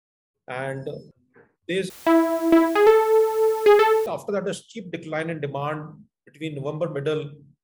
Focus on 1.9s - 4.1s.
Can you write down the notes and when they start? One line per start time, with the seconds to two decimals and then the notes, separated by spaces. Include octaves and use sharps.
2.06 E4
2.52 E4
2.75 G#4
2.87 A4
3.66 G#4
3.79 A4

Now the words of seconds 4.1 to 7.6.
after that a steep decline in demand between November middle